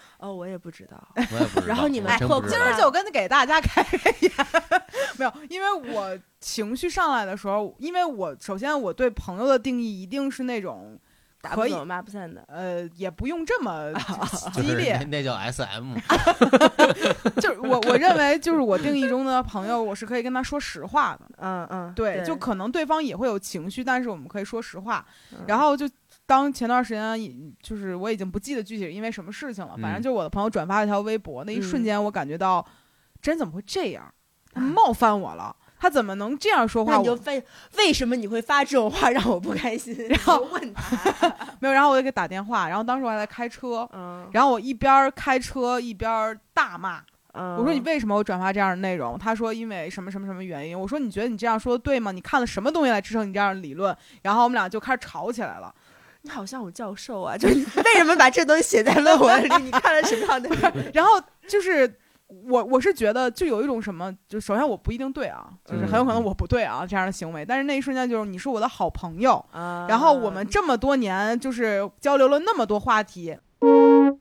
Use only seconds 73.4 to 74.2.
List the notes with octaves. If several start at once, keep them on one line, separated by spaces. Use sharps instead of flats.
C#4 A#4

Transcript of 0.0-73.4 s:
哦，我也不知道。我也不知道 然后你们今儿就跟给大家开个眼，没有，因为我情绪上来的时候，因为我首先我对朋友的定义一定是那种可以打不走骂不散的。呃，也不用这么 激烈那，叫 S M，就是我我认为就是我定义中的朋友，我是可以跟他说实话的。嗯嗯，对，就可能对方也会有情绪，但是我们可以说实话。嗯然后就当前段时间，就是我已经不记得具体是因为什么事情了，反正就是我的朋友转发了一条微博，那一瞬嗯间我感觉到，真怎么会这样？他冒犯我了，他怎么能这样说话？我那你就为为什么你会发这种话让我不开心？然后问他，没有，然后我就给他打电话，然后当时我还在开车，嗯然后我一边开车一边大骂，嗯，我说你为什么我转发这样的内容？他说因为什么什么什么原因。我说你觉得你这样说的对吗？你看了什么东西来支撑你这样的理论？然后我们俩就开始吵起来了。你好像我教授啊，就是为什么把这东西写在论文里？你看了什么样的？然后就是我我是觉得就有一种什么，就首先我不一定对啊，就是很有可能我不对啊这样的行为，但是那一瞬间就是你是我的好朋友，啊然后我们这么多年就是交流了那么多话题。